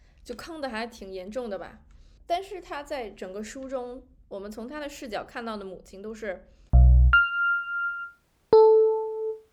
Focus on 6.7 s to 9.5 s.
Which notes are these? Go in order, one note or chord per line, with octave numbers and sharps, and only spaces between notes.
B1
F6
A4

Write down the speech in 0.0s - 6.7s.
就坑的还挺严重的吧。但是他在整个书中，我们从他的视角看到的母亲都是